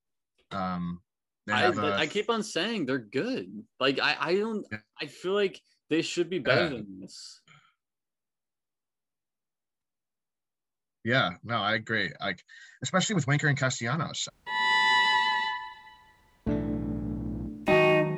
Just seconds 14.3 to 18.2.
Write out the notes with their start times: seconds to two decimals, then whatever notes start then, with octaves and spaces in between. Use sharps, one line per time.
14.52 A5 B5
16.46 B1 A2 E3 A3 D4
17.68 D#3 F#3 G#3 D#4 F#4 G5 A5